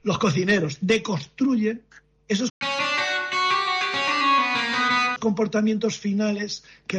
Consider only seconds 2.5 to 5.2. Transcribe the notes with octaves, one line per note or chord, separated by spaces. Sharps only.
C#4
D4
F#4
F#4
G4
F#4
G4
C#4
D4
C#4
B3
A#3
B3
B3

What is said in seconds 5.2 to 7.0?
comportamientos finales que